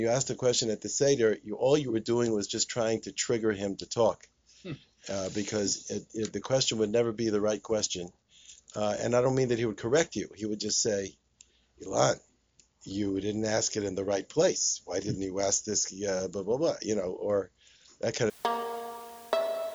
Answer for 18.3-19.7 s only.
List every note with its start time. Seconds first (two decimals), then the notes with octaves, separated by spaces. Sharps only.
18.45 A#3
19.33 E5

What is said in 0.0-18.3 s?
you asked a question at the Seder, you, all you were doing was just trying to trigger him to talk. Hmm. Uh, because it, it, the question would never be the right question. Uh, and I don't mean that he would correct you. He would just say, Ilan, you didn't ask it in the right place. Why didn't you ask this, uh, blah, blah, blah, you know, or that kind